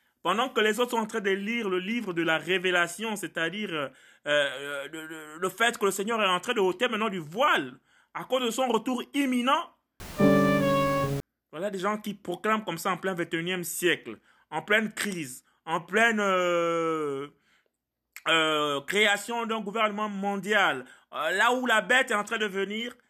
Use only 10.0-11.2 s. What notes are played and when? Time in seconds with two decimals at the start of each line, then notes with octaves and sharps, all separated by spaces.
10.19 D3 G3 C#4 D5
10.60 C#5
11.03 C#3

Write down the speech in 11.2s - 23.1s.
Voilà des gens qui proclament comme ça en plein 21e siècle, en pleine crise, en pleine euh, euh, création d'un gouvernement mondial, là où la bête est en train de venir.